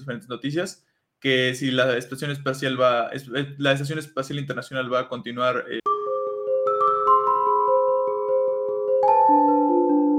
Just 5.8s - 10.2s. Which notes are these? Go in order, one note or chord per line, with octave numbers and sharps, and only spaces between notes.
G#4 D6
C5
G#4
C5
G#4 E6
D6
G#4 E6
G#4 C6
G#4 B5
G#4
C5
C5
G#4
C5
G#4
G#4
C5
G#5
B4 A5
D4
B4
F4
D4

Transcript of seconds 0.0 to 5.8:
diferentes noticias, que si la Estación Espacial va, la Estación Espacial Internacional va a continuar